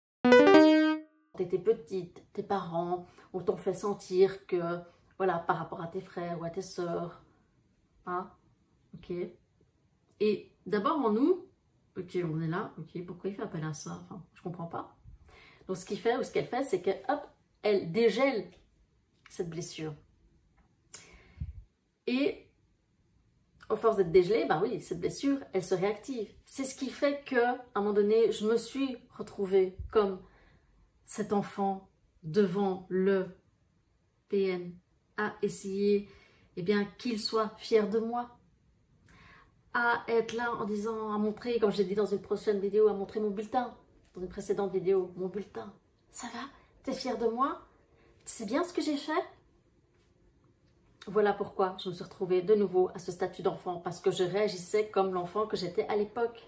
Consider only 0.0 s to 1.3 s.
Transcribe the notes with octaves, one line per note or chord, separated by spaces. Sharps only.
B3
B4
D4
G4
D#4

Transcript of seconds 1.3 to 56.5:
tu étais petite, tes parents t'ont fait sentir que, voilà, par rapport à tes frères ou à tes sœurs. Ah, ok. Et d'abord en nous, ok, on est là, ok, pourquoi il fait appel à ça? Enfin, je comprends pas. Donc, ce qu'il fait ou ce qu'elle fait, c'est que, hop, elle dégèle cette blessure. Et au force d'être dégelée, ben oui, cette blessure, elle se réactive. C'est ce qui fait que, à un moment donné, je me suis retrouvée comme cet enfant devant le PN à essayer eh bien, qu'il soit fier de moi, à être là en disant, à montrer, comme j'ai dit dans une prochaine vidéo, à montrer mon bulletin, dans une précédente vidéo, mon bulletin. Ça va? T'es fier de moi? C'est bien ce que j'ai fait? Voilà pourquoi je me suis retrouvée de nouveau à ce statut d'enfant, parce que je réagissais comme l'enfant que j'étais à l'époque.